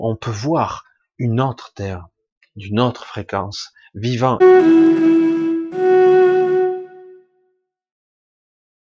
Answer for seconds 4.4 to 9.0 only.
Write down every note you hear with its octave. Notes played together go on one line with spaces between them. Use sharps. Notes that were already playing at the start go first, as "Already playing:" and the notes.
Already playing: F#4
E4
E4
F#4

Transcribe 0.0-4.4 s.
on peut voir une autre Terre, d'une autre fréquence, vivant,